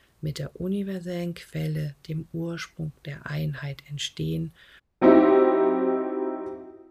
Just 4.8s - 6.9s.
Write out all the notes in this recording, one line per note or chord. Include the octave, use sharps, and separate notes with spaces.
F#3 C4 D#4 E4 G4